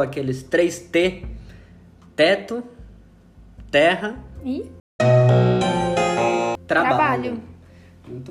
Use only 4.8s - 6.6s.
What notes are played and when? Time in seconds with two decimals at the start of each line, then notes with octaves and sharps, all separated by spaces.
5.00 B2 F#4 D#5
5.29 B1
5.61 F3 G5
5.97 F4 G#4
6.17 A#2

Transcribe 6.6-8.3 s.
trabalho. trabalho. Muito